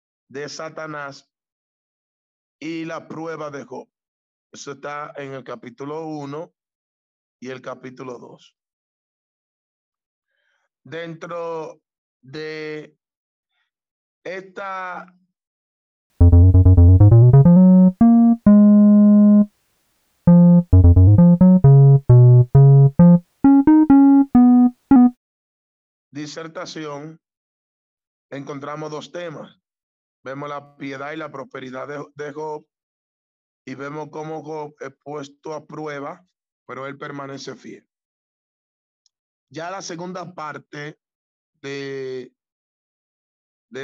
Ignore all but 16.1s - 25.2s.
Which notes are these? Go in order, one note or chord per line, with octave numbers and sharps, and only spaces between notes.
F2
F2
F#2
F#2
F#2
F2
F#2
G#2
A#2
B2
C#3
F3
F#3
A#3
G#3
F3
F#2
F2
F#2
G#2
F3
F#3
C#3
B2
C#3
F3
C#4
D#4
C#4
B3
C#4
B3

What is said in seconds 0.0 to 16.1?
de Satanás y la prueba de Job. Eso está en el capítulo 1 y el capítulo 2. Dentro de esta